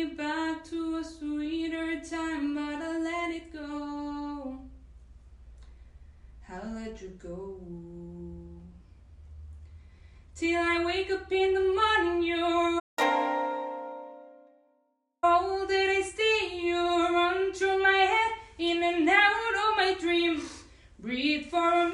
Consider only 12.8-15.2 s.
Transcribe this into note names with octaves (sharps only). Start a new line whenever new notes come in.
A#3 C4 D4 A#4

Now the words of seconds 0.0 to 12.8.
back to a sweeter time, but I let it go. I'll let you go. Till I wake up in the morning, you're